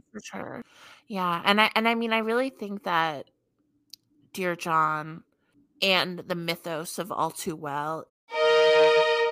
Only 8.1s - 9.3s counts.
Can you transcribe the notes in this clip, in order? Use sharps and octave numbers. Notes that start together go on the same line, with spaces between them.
A#4 D#5